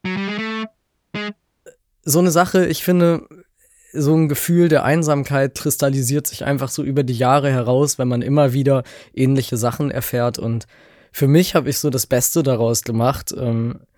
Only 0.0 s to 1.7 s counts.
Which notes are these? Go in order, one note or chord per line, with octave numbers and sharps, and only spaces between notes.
F#3
G3
G#3
A3
G#3